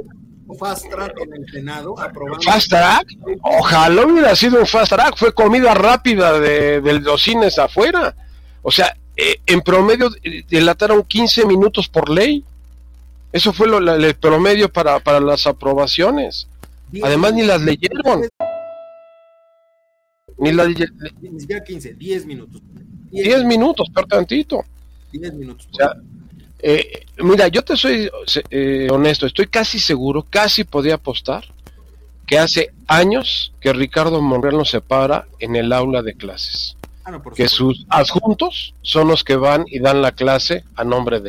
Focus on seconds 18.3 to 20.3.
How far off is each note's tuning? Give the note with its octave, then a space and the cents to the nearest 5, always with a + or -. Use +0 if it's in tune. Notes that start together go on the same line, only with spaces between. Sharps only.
E5 +5